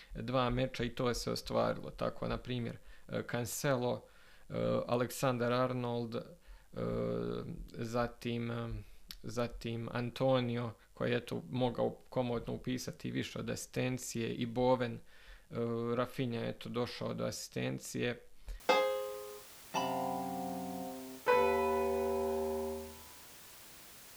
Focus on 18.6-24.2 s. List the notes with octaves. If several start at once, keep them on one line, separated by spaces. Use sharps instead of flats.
G#4 C5
F#2 C3 C5 F5 F#5 A5 B5
D#2 A4 B4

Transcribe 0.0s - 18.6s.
dva meča i to se ostvarilo. Tako na primjer e, Cancelo e, Aleksandar Arnold e, zatim zatim Antonio koji je tu mogao komodno upisati više od asistencije i Boven Rafinha je tu došao do asistencije